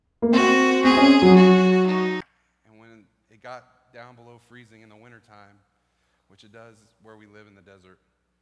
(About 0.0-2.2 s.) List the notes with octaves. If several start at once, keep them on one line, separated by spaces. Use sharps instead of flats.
A#3
C4 F#4
C4 G#4
C#4
F#3
F#4
D#4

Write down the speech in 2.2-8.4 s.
And when it got down below freezing in the wintertime, which it does where we live in the desert,